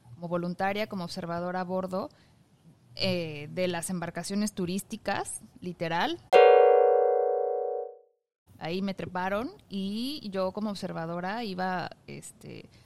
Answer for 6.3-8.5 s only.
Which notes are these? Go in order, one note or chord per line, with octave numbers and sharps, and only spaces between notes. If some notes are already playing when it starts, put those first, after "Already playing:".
G#4 A#4 B4 C#5 D5 F#5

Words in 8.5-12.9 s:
Ahí me treparon y yo como observadora iba este,